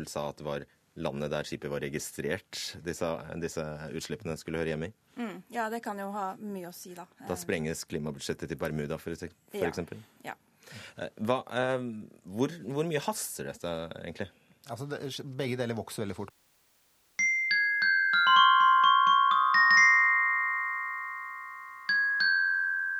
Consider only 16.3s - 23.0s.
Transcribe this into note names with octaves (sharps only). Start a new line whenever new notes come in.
C7
G#6
G6
F6
C6
C#6
C6
C#6
C#6
D#6
A#6
A#6
C7
G#6
G6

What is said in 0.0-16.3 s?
sa at det var landet der skipet var registrert, disse, disse utslippene skulle høre hjemme i? Mm, ja, det kan jo ha mye å si, da. Da sprenges klimabudsjettet til Bermuda, for, ja, eksempel? Ja. Eh, hva, eh, hvor, hvor, mye haster dette egentlig? Altså det, begge deler vokser veldig fort.